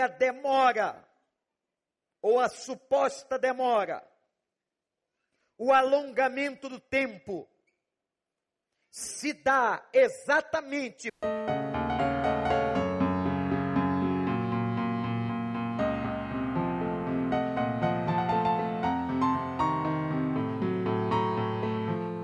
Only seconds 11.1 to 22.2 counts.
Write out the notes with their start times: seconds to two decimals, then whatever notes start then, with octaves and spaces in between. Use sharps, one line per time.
11.23 A3 D#5
11.48 C#3 D#5 F#5
11.74 D#2
11.90 F#5
11.99 C#3 C#5 F5
12.24 A3 D#5 F#5
12.45 F#5
12.50 A3 C#5 F5
12.75 F#2 C#5
13.00 F#2
13.26 C#3
13.51 C#3
13.76 F#2
14.02 F#3
14.27 A#2
14.52 A#2
14.77 A#2
15.04 A#2
15.29 A#2
15.55 A#2
15.79 C#2 D#5
16.04 C#2
16.31 C3
16.55 F3
16.81 A3
17.07 C3
17.31 A3 D#5 F#5
17.56 A#2 D#5 F#5
17.82 F3 D#5 F#5
18.07 F3 A5
18.18 F#5
18.29 A3 F5 A5
18.45 F5 A5
18.59 A3
18.83 F2 F#5 A#5
19.09 C3
19.21 A5 C6
19.35 C3
19.59 D#3 A#5 C#6
19.85 D#3
20.10 C3
20.36 A2
20.62 F#3
20.86 A2
21.11 A2 A#5 C#6
21.37 A2
21.63 A3
21.88 F3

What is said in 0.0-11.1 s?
a demora, ou a suposta demora, o alongamento do tempo, se dá exatamente